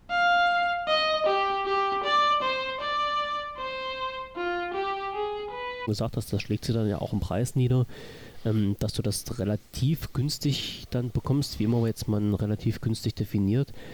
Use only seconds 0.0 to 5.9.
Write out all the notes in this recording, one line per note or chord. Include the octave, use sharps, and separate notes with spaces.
F5
D#5
G4
G4
D5
C5
D5
C5
F4
G4
G#4
B4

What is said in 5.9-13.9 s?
gesagt hast, das schlägt sich dann ja auch im Preis nieder ähm, dass du das relativ günstig dann bekommst, wie immer jetzt man relativ günstig definiert.